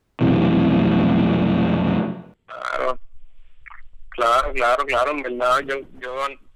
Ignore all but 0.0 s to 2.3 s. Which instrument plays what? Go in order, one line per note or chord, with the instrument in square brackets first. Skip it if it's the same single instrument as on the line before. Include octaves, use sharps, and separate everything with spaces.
[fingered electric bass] F1 B1 C3 E3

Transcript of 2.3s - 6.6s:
Claro, claro, claro, claro. En verdad, yo, yo